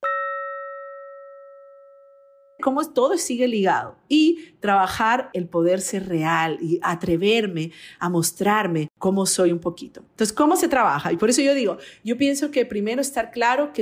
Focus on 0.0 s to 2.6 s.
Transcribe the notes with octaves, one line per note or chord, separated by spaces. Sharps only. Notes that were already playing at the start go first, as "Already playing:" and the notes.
C#5 E6 A#6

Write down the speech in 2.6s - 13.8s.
cómo todo sigue ligado. Y trabajar el poder ser real y atreverme a mostrarme cómo soy un poquito. Entonces, ¿cómo se trabaja? Y por eso yo digo, yo pienso que primero estar claro que